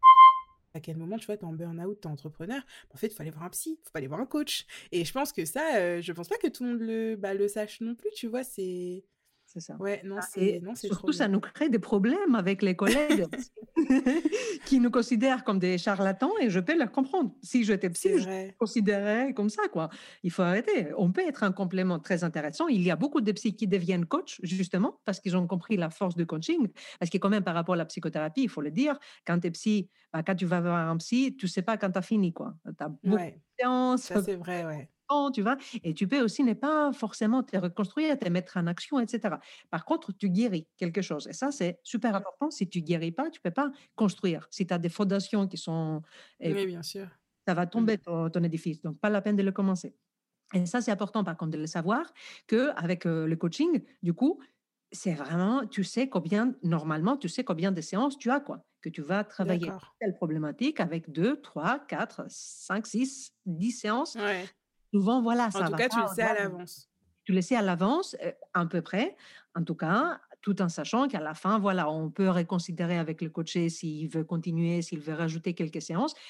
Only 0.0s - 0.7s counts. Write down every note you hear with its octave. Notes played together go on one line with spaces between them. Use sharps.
C6
C6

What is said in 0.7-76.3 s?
à quel moment tu vois tu en burn-out, tu entrepreneur, en fait, il faut aller voir un psy, faut pas aller voir un coach. Et je pense que ça euh, je pense pas que tout le monde le bah le sache non plus, tu vois, c'est c'est ça. Ouais, non, ah, c'est, non, c'est surtout, ça nous crée des problèmes avec les collègues qui nous considèrent comme des charlatans et je peux leur comprendre. Si j'étais psy, je considérais comme ça, quoi. Il faut arrêter. On peut être un complément très intéressant. Il y a beaucoup de psy qui deviennent coach, justement, parce qu'ils ont compris la force du coaching. Parce que quand même, par rapport à la psychothérapie, il faut le dire, quand tu es psy, bah, quand tu vas voir un psy, tu sais pas quand tu as fini, quoi. Tu as beaucoup de séances. Ça, c'est vrai, ouais tu vois. Et tu peux aussi ne pas forcément te reconstruire, te mettre en action, etc. Par contre, tu guéris quelque chose. Et ça, c'est super important. Si tu guéris pas, tu peux pas construire. Si tu as des fondations qui sont... Oui, bien sûr. Ça va tomber ton, édifice. Donc, pas la peine de le commencer. Et ça, c'est important, par contre, de le savoir qu'avec euh, le coaching, du coup, c'est vraiment, tu sais combien, normalement, tu sais combien de séances tu as, quoi. Que tu vas travailler telle problématique avec deux, trois, quatre, cinq, six, dix séances. Ouais. Souvent, voilà, ça En tout cas, tu le sais à l'avance. Tu le sais à l'avance, euh, à peu près. En tout cas, tout en sachant qu'à la fin, voilà, on peut reconsidérer avec le coaché s'il veut continuer, s'il veut rajouter quelques séances.